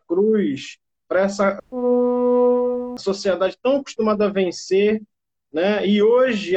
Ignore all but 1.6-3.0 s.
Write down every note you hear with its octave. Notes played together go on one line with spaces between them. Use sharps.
B3